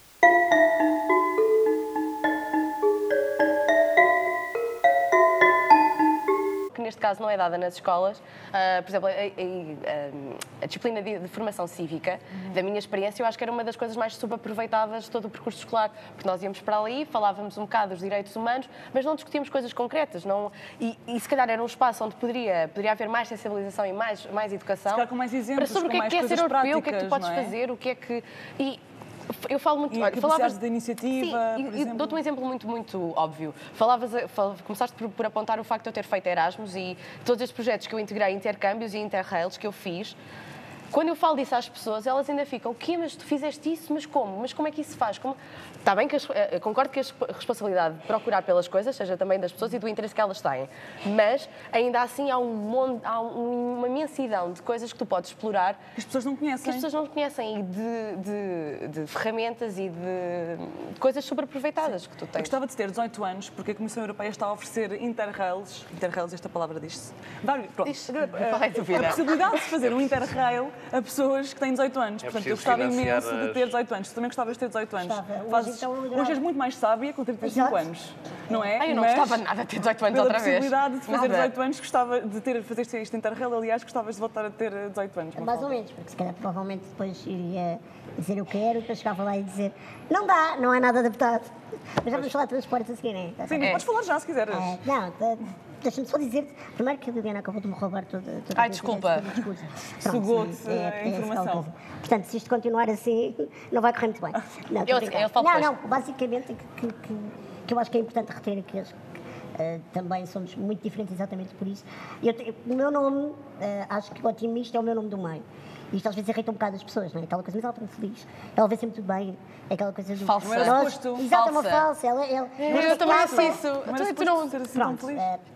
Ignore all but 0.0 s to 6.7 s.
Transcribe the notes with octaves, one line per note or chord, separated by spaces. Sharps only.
F4 F5
D#4 E5
D#4
F#4
A4
D#4
D#4
D#4 D#5
D#4
G#4
C#5 D5
D#4 D5
D#4 E5
F#4 F5
F#4
A#4
C#5 F5
F#4 E5
F#4 D#5
D#4 A5
D#4
G4